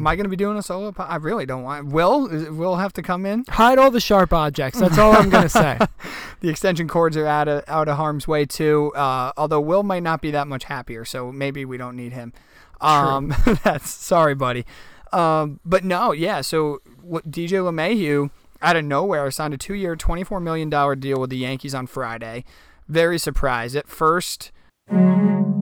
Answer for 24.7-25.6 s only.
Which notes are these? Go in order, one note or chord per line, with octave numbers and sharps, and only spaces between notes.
D3 F#3 G#3
G3
D3